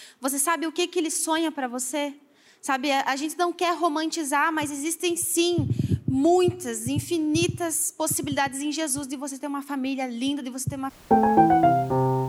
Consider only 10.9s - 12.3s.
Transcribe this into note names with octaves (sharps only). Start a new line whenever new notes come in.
A3 G5
G#5
E3 G5
F#5
C3 F5
C3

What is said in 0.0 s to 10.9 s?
Você sabe o que que ele sonha para você? Sabe, a gente não quer romantizar, mas existem sim muitas, infinitas possibilidades em Jesus de você ter uma família linda, de você ter uma